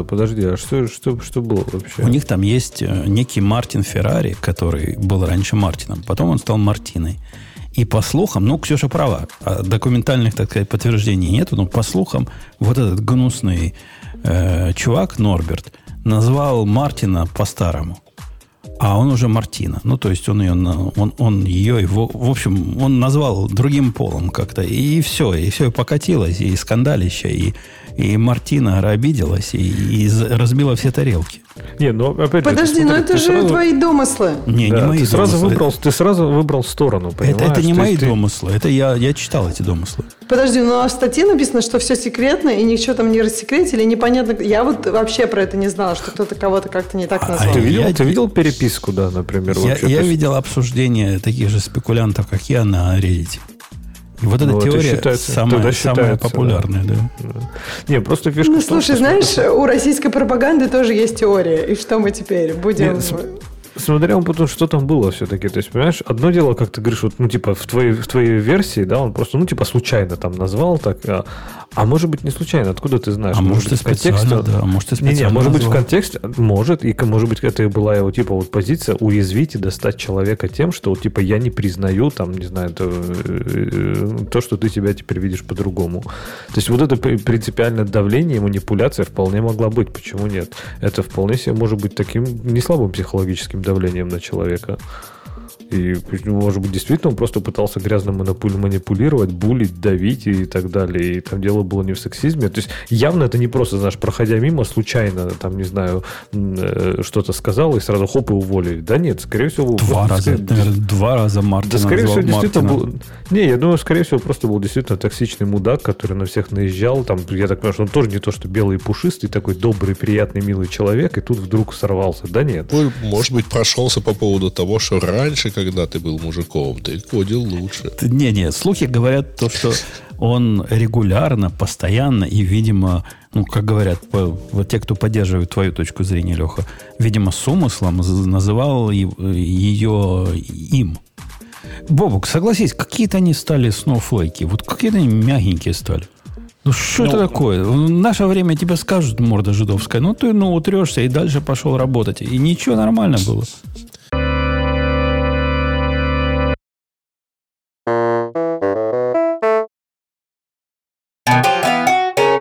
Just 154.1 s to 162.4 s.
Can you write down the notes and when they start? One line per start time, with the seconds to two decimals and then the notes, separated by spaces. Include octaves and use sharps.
154.13 D2 C4 B4 D5
157.87 A#2
158.35 E3
158.61 G2
158.75 A2
158.92 B2
159.14 E4
159.42 A3
161.27 B2 D#3
161.43 F3 F#3 F4 G4
161.63 E3 B3 F5
161.87 F#4
162.17 C#3 C#4 A#4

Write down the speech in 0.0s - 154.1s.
Подожди, а что, что, что было вообще? У них там есть э, некий Мартин Феррари, который был раньше Мартином, потом он стал Мартиной. И по слухам, ну, Ксюша права, а документальных, так сказать, подтверждений нету, но по слухам, вот этот гнусный э, чувак, Норберт, назвал Мартина по-старому. А он уже Мартина. Ну, то есть он ее, он, он ее, его, в общем, он назвал другим полом как-то. И все, и все, и покатилось, и скандалище, и, и Мартина обиделась, и, и разбила все тарелки. Не, ну опять же, Подожди, ты ну смотри, это ты же сразу- твои домыслы. Не, Да, не мои ты сразу домыслы. выбрал, ты сразу выбрал сторону, Это, понимаешь? это не То мои есть ты- домыслы. Это я, я читал эти домыслы. Подожди, ну а в статье написано, что все секретно, и ничего там не рассекретили, непонятно. Я вот вообще про это не знала, что кто-то кого-то как-то не так А, назвал. Ты Я- видел, я- ты видел переписку, да, например? Я, я видел обсуждение таких же спекулянтов, как я, на Reddit. И вот эта Ну, это теория считается- самая, тогда самая считается, популярная, да. Не, просто фишка Ну, в том, слушай, что знаешь, у российской пропаганды тоже есть теория. И что мы теперь будем... Нет, Смотря потом, что там было все-таки. То есть, понимаешь, одно дело, как ты говоришь, вот, ну, типа, в твоей, в твоей версии, да, он просто, ну, типа, случайно там назвал так, а, а может быть, не случайно, откуда ты знаешь? А может, и быть, специально, да, а может, и специально может быть, в назвал. контексте, может, и, может быть, это и была его, типа, вот позиция уязвить и достать человека тем, что, вот, типа, я не признаю, там, не знаю, то, э, то, что ты себя теперь видишь по-другому. То есть, вот это при- принципиальное давление и манипуляция вполне могла быть. Почему нет? Это вполне себе может быть таким не слабым психологическим давлением на человека. И, может быть, действительно он просто пытался грязно манипулировать, булить, давить и так далее. И там дело было не в сексизме. То есть явно это не просто, знаешь, проходя мимо, случайно, там, не знаю, э, что-то сказал и сразу хоп и уволили. Да нет, скорее всего... Два просто, раза, скорее- наверное, два раза Мартин да, скорее всего, действительно Мартина. был... Не, я думаю, скорее всего, просто был действительно токсичный мудак, который на всех наезжал. Там, я так понимаю, что он тоже не то, что белый и пушистый, такой добрый, приятный, милый человек, и тут вдруг сорвался. Да нет. Ой, Может быть, прошелся по поводу того, что раньше, когда ты был мужиком, ты кодил лучше. Не-не, слухи говорят то, что он регулярно, постоянно и, видимо, ну, как говорят по- вот те, кто поддерживает твою точку зрения, Леха, видимо, с умыслом называл ее им. Бобук, согласись, какие-то они стали сноуфлейки. Вот какие-то они мягенькие стали. Ну, что Ну, это такое? В наше время тебе скажут, морда жидовская, ну, ты, ну, утрешься и дальше пошел работать. И ничего, нормально было.